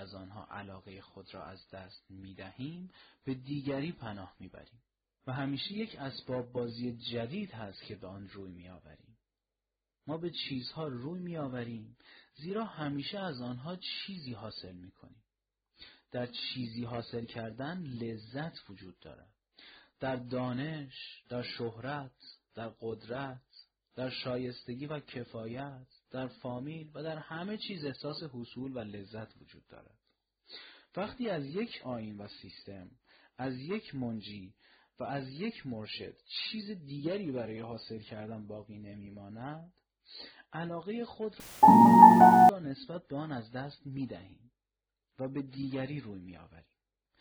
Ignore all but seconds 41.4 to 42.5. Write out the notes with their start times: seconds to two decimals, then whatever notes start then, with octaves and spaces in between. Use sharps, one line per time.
41.63 A5
41.67 A#2 F#3 A#5
41.85 A#5
42.02 A5
42.20 F#5